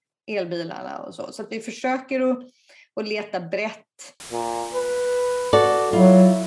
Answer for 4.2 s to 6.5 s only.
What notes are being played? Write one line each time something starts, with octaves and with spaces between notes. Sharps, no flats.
A#2
B4
F#4 A4 D5
F#3 E4 F4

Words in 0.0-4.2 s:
elbilarna och så. Så att vi försöker att, att leta brett